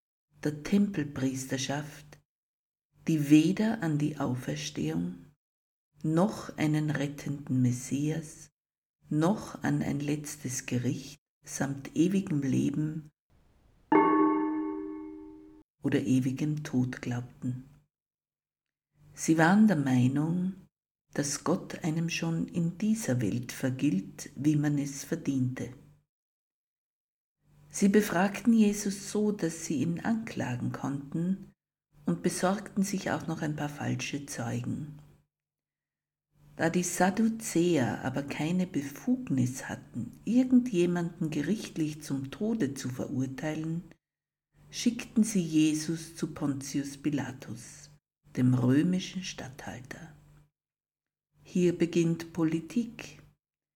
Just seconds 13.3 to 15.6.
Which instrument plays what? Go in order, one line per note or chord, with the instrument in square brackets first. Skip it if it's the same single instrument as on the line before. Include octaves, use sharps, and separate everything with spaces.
[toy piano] D#4 G4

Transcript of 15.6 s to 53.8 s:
oder ewigem Tod glaubten. Sie waren der Meinung, dass Gott einem schon in dieser Welt vergilt, wie man es verdiente. Sie befragten Jesus so, dass sie ihn anklagen konnten und besorgten sich auch noch ein paar falsche Zeugen. Da die Sadduzäer aber keine Befugnis hatten, irgendjemanden gerichtlich zum Tode zu verurteilen, schickten sie Jesus zu Pontius Pilatus, dem römischen Statthalter. Hier beginnt Politik.